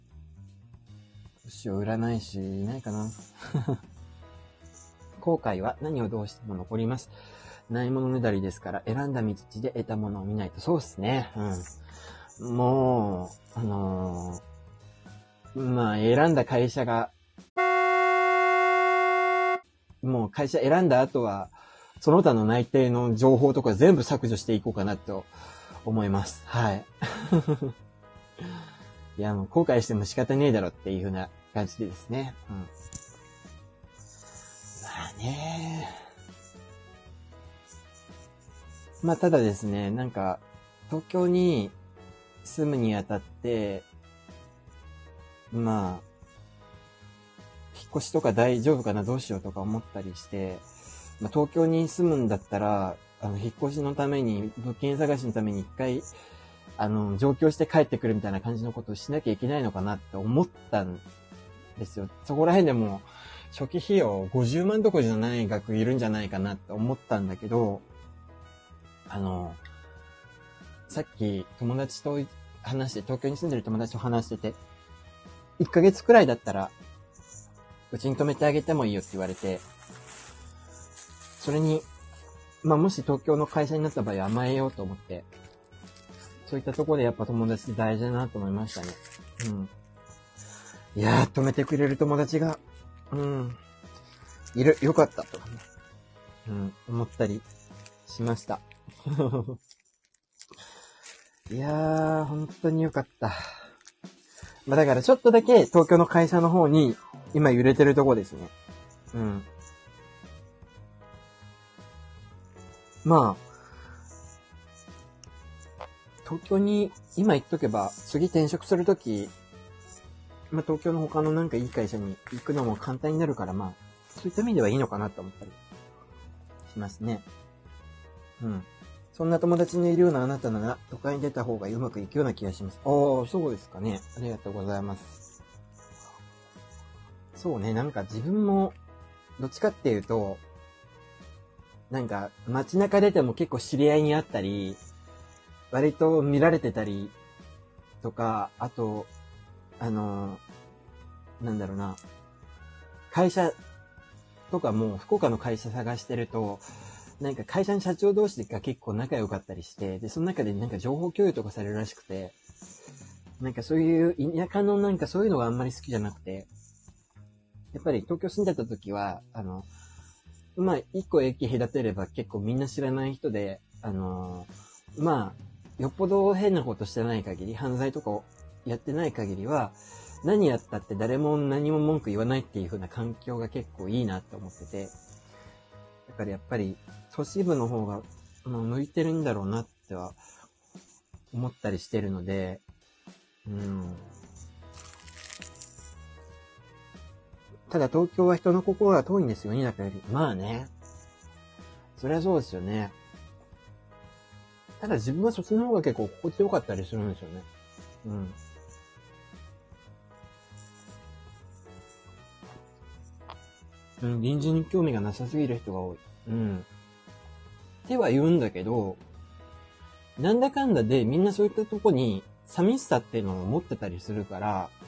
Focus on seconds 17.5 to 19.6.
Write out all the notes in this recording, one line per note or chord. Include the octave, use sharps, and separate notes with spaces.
F#4 F5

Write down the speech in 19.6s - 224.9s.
もう会社選んだ後は、その他の内定の情報とか全部削除していこうかなと思います。はい。いや、もう後悔しても仕方ねえだろっていう風な感じでですね。うん。まあねまあ、ただですね、なんか、東京に住むにあたって、まあ、引っ越しとか大丈夫かな、どうしようとか思ったりして、まあ、東京に住むんだったら、あの、引っ越しのために、物件探しのために一回、あの、上京して帰ってくるみたいな感じのことをしなきゃいけないのかなって思ったんですよ。そこら辺でも、初期費用50万どころじゃない額いるんじゃないかなって思ったんだけど、あの、さっき友達と話して、東京に住んでる友達と話してて、1ヶ月くらいだったら、うちに泊めてあげてもいいよって言われて、それに、まあ、もし東京の会社になった場合甘えようと思って、そういったところでやっぱ友達って大事だなと思いましたね。うん。いやー、止めてくれる友達が、うん、いる、よかったとかね、うん、思ったりしました。いやー、本当によかった。まあだからちょっとだけ東京の会社の方に今揺れてるとこですね。うん。まあ、東京に今行っとけば、次転職するとき、まあ東京の他のなんかいい会社に行くのも簡単になるから、まあ、そういった意味ではいいのかなって思ったりしますね。うん。そんな友達にいるようなあなたなら、都会に出た方がうまくいくような気がします。おー、そうですかね。ありがとうございます。そうね、なんか自分も、どっちかっていうと、なんか街中出ても結構知り合いに会ったり、割と見られてたりとか、あと、あの、なんだろうな、会社とかも福岡の会社探してると、なんか会社の社長同士が結構仲良かったりして、で、その中でなんか情報共有とかされるらしくて、なんかそういう田舎のなんかそういうのがあんまり好きじゃなくて、やっぱり東京住んでた時は、あの、まあ、一個駅隔てれば結構みんな知らない人で、あのまあ、よっぽど変なことしてない限り、犯罪とかをやってない限りは、何やったって誰も何も文句言わないっていう風な環境が結構いいなって思ってて、だからやっぱり都市部の方が、まあ、向いてるんだろうなっては思ったりしてるので、うん。ただ東京は人の心が遠いんですよね、だかより。まあね。そりゃそうですよね。ただ自分はそっちの方が結構心地よかったりするんですよね。うん。うん、臨時に興味がなさすぎる人が多い。うん。っては言うんだけど、なんだかんだでみんなそういったとこに寂しさっていうのを持ってたりするから、